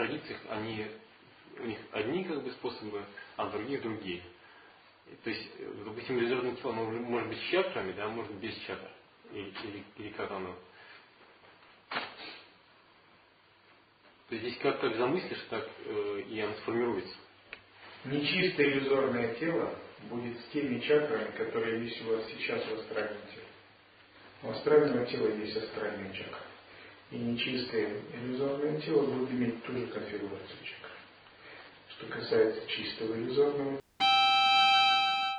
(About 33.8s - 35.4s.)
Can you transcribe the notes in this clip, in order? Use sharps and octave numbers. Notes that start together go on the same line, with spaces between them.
G5 E6